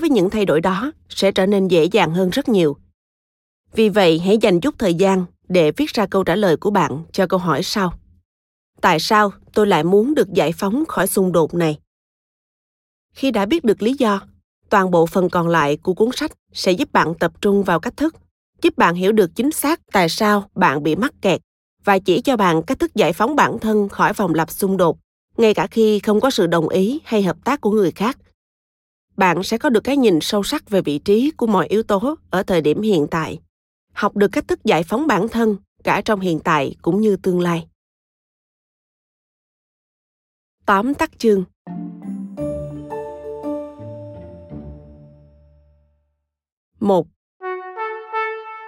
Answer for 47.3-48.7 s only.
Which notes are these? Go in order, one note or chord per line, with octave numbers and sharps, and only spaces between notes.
F#4
A4
A4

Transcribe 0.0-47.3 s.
với những thay đổi đó sẽ trở nên dễ dàng hơn rất nhiều. Vì vậy, hãy dành chút thời gian để viết ra câu trả lời của bạn cho câu hỏi sau. Tại sao tôi lại muốn được giải phóng khỏi xung đột này? Khi đã biết được lý do, toàn bộ phần còn lại của cuốn sách sẽ giúp bạn tập trung vào cách thức, giúp bạn hiểu được chính xác tại sao bạn bị mắc kẹt và chỉ cho bạn cách thức giải phóng bản thân khỏi vòng lặp xung đột, ngay cả khi không có sự đồng ý hay hợp tác của người khác. Bạn sẽ có được cái nhìn sâu sắc về vị trí của mọi yếu tố ở thời điểm hiện tại, học được cách thức giải phóng bản thân cả trong hiện tại cũng như tương lai. Tóm tắt chương. Một,